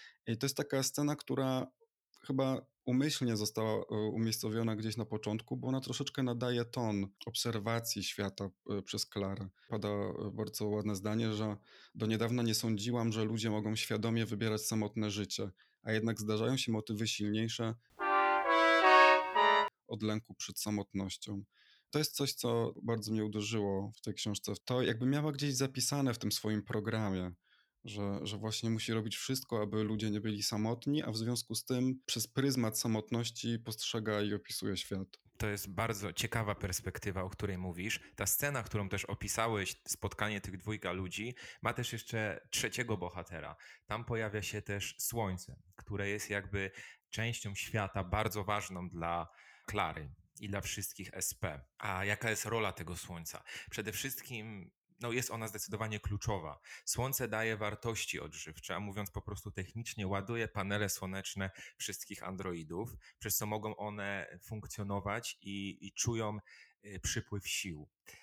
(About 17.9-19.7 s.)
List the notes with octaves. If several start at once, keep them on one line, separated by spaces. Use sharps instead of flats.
D4 F4 G4
E4 B4 C#5
D#4 F#4 C#5
G#3 A3 G#4 D5 A#5 B5